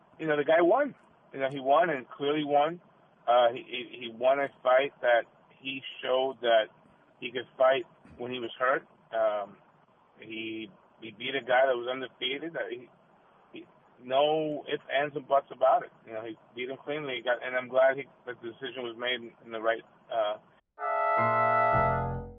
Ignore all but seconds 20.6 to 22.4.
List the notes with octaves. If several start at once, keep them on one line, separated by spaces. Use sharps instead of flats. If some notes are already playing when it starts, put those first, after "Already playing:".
D4 G#4 E5 F5
A#2 C6 C7
F1 G5 A#5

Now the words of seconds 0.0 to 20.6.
you know the guy won. You know he won and clearly won. Uh, he he won a fight that he showed that he could fight when he was hurt. Um, he he beat a guy that was undefeated. Uh, he, he, no ifs, ands, and buts about it. You know, he beat him cleanly. Got, and I'm glad he, that the decision was made in, in the right uh,